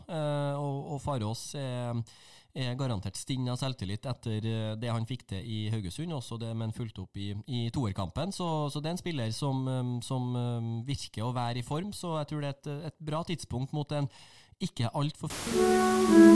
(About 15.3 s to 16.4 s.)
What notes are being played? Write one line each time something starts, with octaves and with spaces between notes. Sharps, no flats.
A#3
A3 F#4
G#3 E4